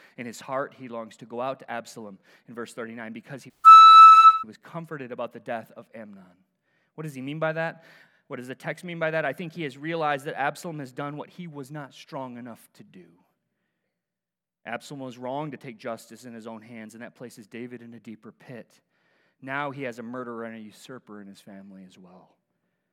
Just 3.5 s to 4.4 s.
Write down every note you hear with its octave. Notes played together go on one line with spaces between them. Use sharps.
E6